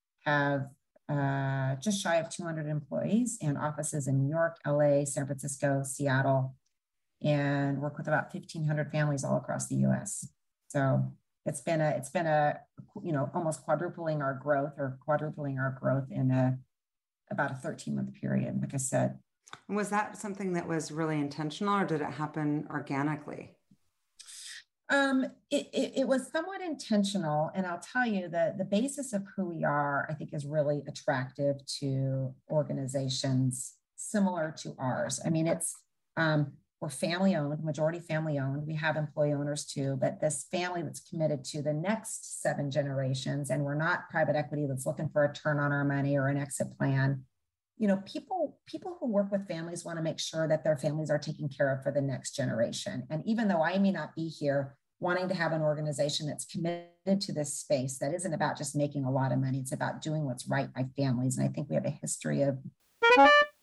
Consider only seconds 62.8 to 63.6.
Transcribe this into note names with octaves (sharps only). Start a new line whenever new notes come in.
A#4
B4
C#4
D5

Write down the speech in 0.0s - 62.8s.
Have uh, just shy of 200 employees and offices in New York, LA, San Francisco, Seattle, and work with about 1,500 families all across the U.S. So it's been a it's been a you know almost quadrupling our growth or quadrupling our growth in a about a 13 month period like i said was that something that was really intentional or did it happen organically um, it, it, it, was somewhat intentional. And I'll tell you that the basis of who we are, I think, is really attractive to organizations similar to ours. I mean, it's, um, we're family owned, majority family owned. We have employee owners too, but this family that's committed to the next seven generations, and we're not private equity that's looking for a turn on our money or an exit plan you know people people who work with families want to make sure that their families are taken care of for the next generation. And even though i may not be here wanting to have an organization that's committed to this space that isn't about just making a lot of money it's about doing what's right by families. And i think we have a history of